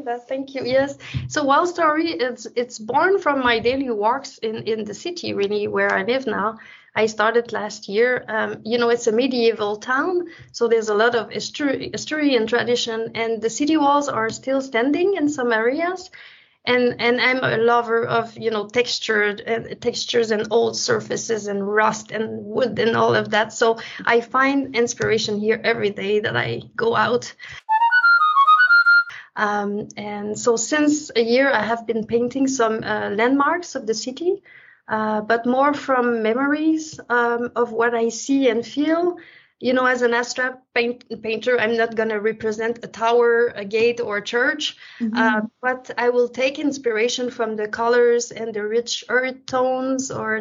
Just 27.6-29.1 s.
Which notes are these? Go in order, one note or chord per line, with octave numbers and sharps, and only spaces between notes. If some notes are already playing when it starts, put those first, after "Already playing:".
A5
A#5
F#6
F6
D#6
C#6
D#6
F#6
F6
F6